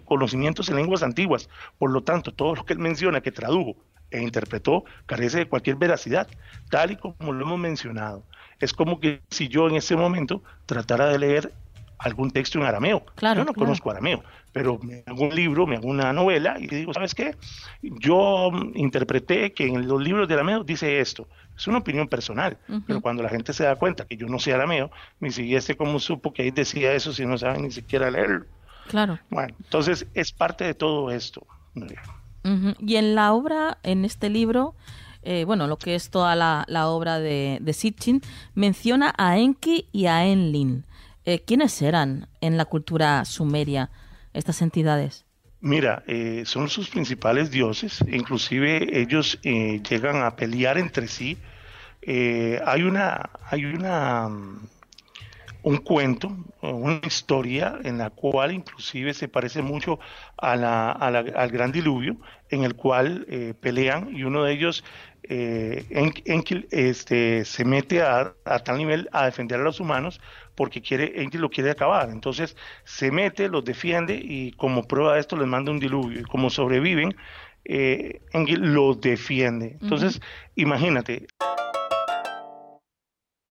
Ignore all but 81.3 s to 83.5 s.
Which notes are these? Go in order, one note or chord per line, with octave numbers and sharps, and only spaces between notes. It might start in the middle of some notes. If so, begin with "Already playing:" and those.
D3 F3 A#3 A4 C#5
D5 F5
C#5 E5
C#5 E5
D3 G3 A#3 F5
E5 G5